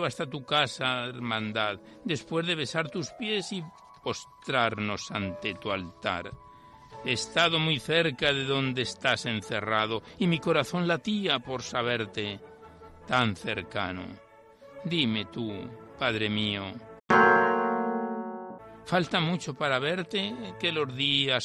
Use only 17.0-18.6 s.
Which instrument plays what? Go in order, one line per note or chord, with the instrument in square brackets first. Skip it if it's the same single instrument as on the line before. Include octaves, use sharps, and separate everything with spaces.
[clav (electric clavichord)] F#3 [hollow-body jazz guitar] A3 A#3 [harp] G5 C6 F6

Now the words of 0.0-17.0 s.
hasta tu casa, hermandad, después de besar tus pies y postrarnos ante tu altar. He estado muy cerca de donde estás encerrado y mi corazón latía por saberte tan cercano. Dime tú, Padre mío,